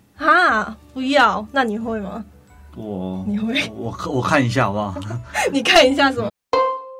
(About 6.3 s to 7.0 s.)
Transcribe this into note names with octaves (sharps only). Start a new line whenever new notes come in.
C5